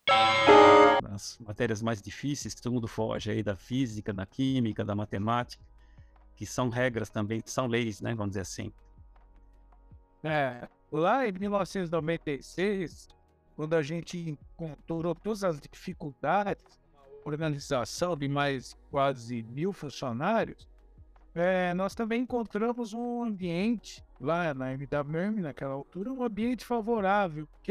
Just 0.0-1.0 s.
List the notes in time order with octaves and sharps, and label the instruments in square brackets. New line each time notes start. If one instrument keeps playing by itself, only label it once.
[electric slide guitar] C#5 G5 [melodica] E6
[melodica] D4 D#4 F5 [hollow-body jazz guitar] G#4 G#5